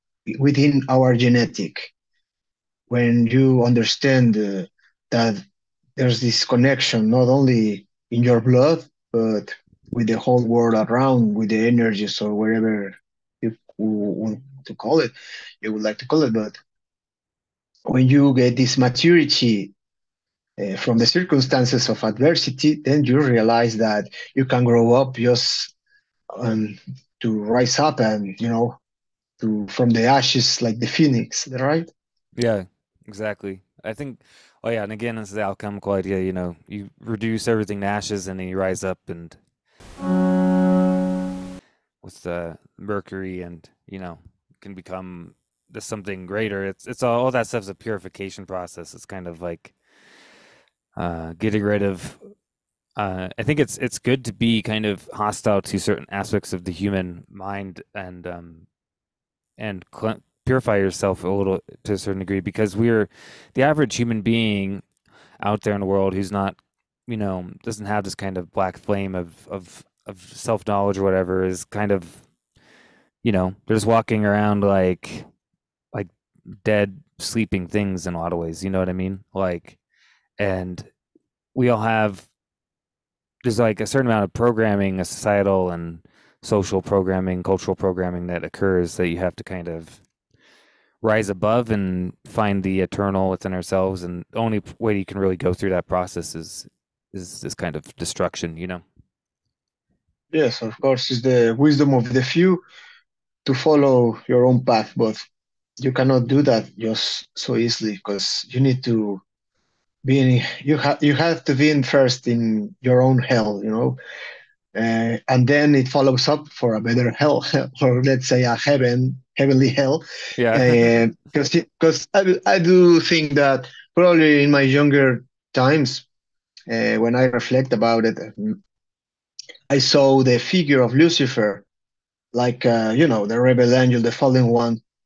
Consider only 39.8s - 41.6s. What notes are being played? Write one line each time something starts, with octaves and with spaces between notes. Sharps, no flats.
F#3 C#4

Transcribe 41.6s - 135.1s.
with uh, mercury, and you know, can become something greater. It's it's all, all that stuff's a purification process. It's kind of like uh, getting rid of. Uh, I think it's it's good to be kind of hostile to certain aspects of the human mind and um, and cl- purify yourself a little to a certain degree because we're the average human being out there in the world who's not you know doesn't have this kind of black flame of of of self knowledge or whatever is kind of you know they're just walking around like like dead sleeping things in a lot of ways you know what i mean? Like and we all have there's like a certain amount of programming a societal and social programming cultural programming that occurs that you have to kind of rise above and find the eternal within ourselves and the only way you can really go through that process is is this kind of destruction you know? Yes of course it's the wisdom of the few to follow your own path but you cannot do that just so easily because you need to be in, you have you have to be in first in your own hell you know uh, and then it follows up for a better hell or let's say a heaven heavenly hell yeah because uh, because I, I do think that probably in my younger times uh, when i reflect about it i saw the figure of lucifer like uh, you know the rebel angel the fallen one